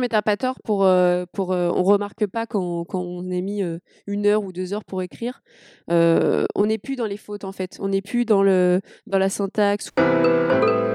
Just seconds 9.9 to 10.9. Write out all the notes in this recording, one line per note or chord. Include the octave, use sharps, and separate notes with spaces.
C2 C3 E3 B3 E4 C5
B4
A2 G3 C4 E4 C5
A4
B4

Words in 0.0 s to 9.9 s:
mais t'as pas tort pour euh, pour on remarque pas quand, quand on a mis une heure ou deux heures pour écrire, on n'est plus dans les fautes en fait, on n'est plus dans le dans la syntaxe